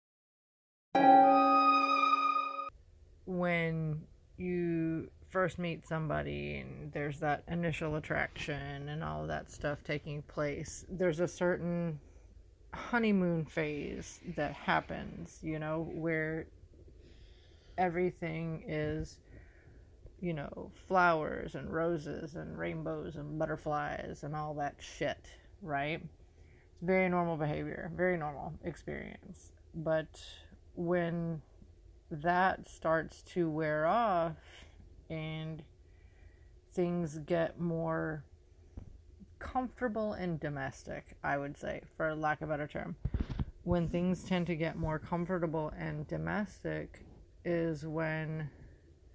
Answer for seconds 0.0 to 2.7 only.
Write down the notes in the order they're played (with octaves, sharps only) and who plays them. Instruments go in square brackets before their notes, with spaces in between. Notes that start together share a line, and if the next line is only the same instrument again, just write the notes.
[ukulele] C#4 G5
[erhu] D#6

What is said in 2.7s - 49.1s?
when you first meet somebody and there's that initial attraction and all of that stuff taking place, there's a certain honeymoon phase that happens, you know, where everything is, you know, flowers and roses and rainbows and butterflies and all that shit, right? It's very normal behavior, very normal experience. But when that starts to wear off and things get more comfortable and domestic, I would say, for lack of a better term. When things tend to get more comfortable and domestic is when